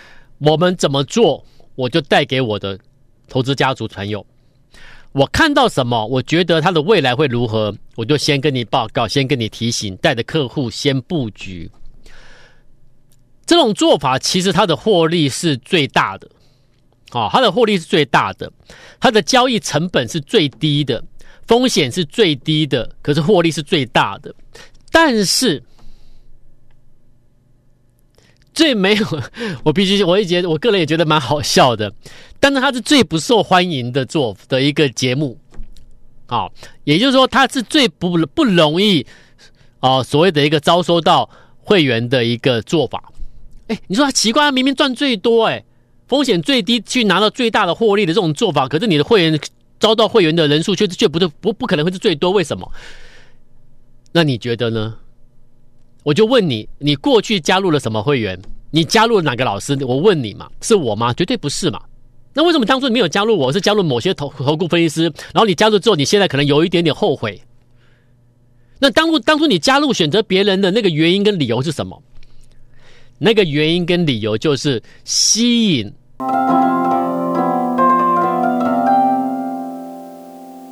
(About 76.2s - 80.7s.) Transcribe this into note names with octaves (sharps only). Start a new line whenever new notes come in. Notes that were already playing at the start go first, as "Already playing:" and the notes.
Already playing: C3 C4
E5 F5
F3 C4 E4 E5
F5
E5
F3 D5
B3 E4
F3 C5
C5
D5
F5
B3 E4 E5
F5
C3 E5 F5
G5